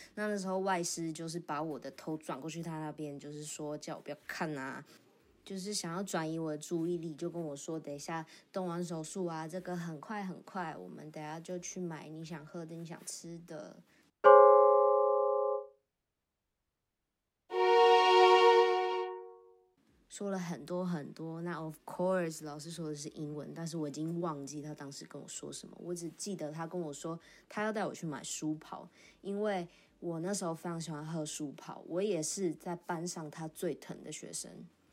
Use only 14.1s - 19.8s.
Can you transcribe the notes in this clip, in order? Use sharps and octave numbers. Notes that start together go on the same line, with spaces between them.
G#4 C5 C#5 G#5 C6 D6
F#4 A#4